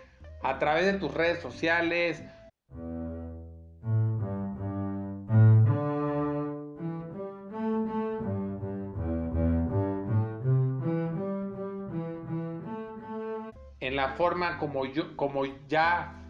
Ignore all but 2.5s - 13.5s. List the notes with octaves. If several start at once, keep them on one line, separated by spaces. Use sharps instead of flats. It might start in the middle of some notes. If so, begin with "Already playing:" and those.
E2
A2
G2
G2
A2
D3
E3
G3
A3
A3
G2
G2
E2
E2
G2
A2
C3
E3
G3
G3
E3
E3
A3
A3